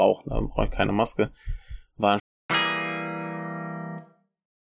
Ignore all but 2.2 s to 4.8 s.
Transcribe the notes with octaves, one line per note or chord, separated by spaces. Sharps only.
E3 G3 A#3 G#4